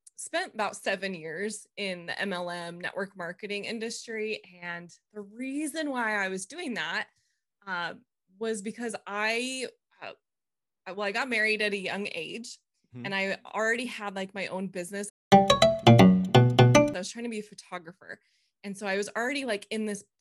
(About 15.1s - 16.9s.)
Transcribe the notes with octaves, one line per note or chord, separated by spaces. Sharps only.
G3
C#5
E5
A#2
F#2
B2
B2
D4